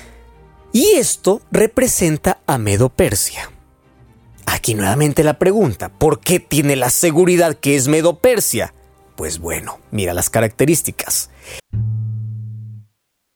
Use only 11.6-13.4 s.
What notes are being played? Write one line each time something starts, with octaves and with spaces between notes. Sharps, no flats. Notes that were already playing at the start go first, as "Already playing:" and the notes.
A2 G#3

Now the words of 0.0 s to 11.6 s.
Y esto representa a Medo Persia. Aquí nuevamente la pregunta, ¿por qué tiene la seguridad que es Medo-Persia? Pues bueno, mira las características.